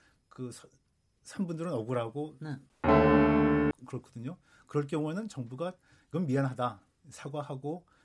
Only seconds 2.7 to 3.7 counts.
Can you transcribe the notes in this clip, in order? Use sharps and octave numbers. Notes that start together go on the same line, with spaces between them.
D#2 D3 A3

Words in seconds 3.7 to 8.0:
그렇거든요. 그럴 경우에는 정부가 이건 미안하다 사과하고